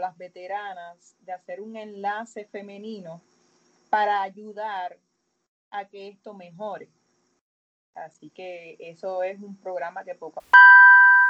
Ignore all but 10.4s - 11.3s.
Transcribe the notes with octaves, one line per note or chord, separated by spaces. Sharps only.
B5 G6